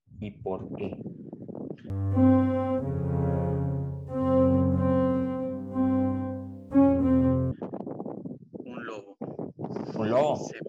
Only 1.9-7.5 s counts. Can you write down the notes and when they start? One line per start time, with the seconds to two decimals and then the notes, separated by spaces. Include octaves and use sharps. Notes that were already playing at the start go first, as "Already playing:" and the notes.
Already playing: G2
2.15 C4
2.80 F2 C#3
4.10 F#2 C#3 C4
4.75 C4
5.40 G2
5.72 C4
6.70 F2 C3 C#4
7.03 C4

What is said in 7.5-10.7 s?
Un lobo. ¿Un lobo?